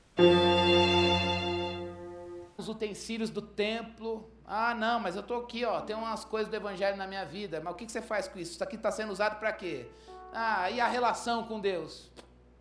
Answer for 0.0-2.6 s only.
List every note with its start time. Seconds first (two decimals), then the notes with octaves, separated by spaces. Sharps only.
0.19 F#2 F3 F5 A5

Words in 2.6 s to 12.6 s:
os utensílios do templo. Ah, não, mas eu estou aqui, ó, tem umas coisas do evangelho na minha vida. Mas o que, que você faz com isso? Isso aqui está sendo usado para quê? Ah, e a relação com Deus?